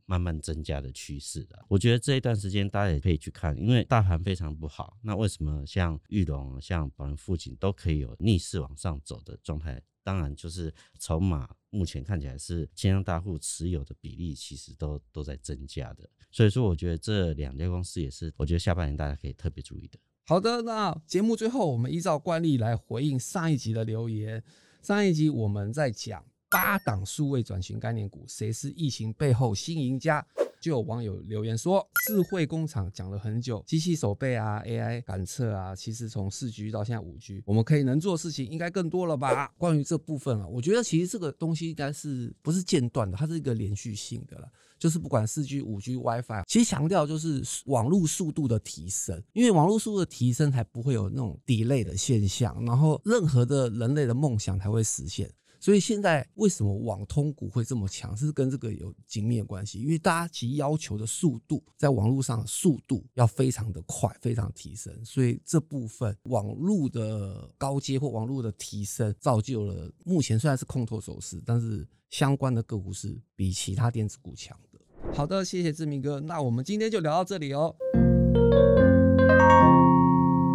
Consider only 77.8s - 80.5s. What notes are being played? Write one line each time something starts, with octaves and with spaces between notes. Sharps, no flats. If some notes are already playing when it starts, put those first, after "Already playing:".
Already playing: C5
C2 C3 F3 A#3
A#4
C#5
C5
F#2 F3 A3 C4 C5
C5
C5 D#5
A#5 C#6
A#5 C#6
F2 C#3 F3 C4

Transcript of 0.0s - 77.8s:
慢慢增加的趋势的，我觉得这一段时间大家也可以去看，因为大盘非常不好。那为什么像玉龙、像宝人富锦都可以有逆势往上走的状态？当然就是筹码目前看起来是千张大户持有的比例其实都都在增加的。所以说，我觉得这两家公司也是，我觉得下半年大家可以特别注意的。好的，那节目最后我们依照惯例来回应上一集的留言。上一集我们在讲。八档数位转型概念股，谁是疫情背后新赢家？就有网友留言说，智慧工厂讲了很久，机器手背啊，AI 感测啊，其实从四 G 到现在五 G，我们可以能做的事情应该更多了吧？关于这部分啊，我觉得其实这个东西应该是不是间断的，它是一个连续性的了。就是不管四 G、五 G、WiFi，其实强调就是网络速度的提升，因为网络速度的提升才不会有那种 delay 的现象，然后任何的人类的梦想才会实现。所以现在为什么网通股会这么强，是跟这个有紧密的关系。因为大家其实要求的速度，在网络上速度要非常的快，非常提升。所以这部分网络的高阶或网络的提升，造就了目前虽然是空头走势，但是相关的个股是比其他电子股强的。好的，谢谢志明哥。那我们今天就聊到这里哦。